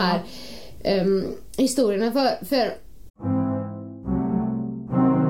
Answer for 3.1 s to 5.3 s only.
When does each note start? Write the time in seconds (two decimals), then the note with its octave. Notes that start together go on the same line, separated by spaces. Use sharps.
3.20 G#2 E3 C4
4.04 C2 C3 F#3 A3
4.89 C3 D#3 F#3 C4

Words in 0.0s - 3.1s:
här ehm, historierna. För, för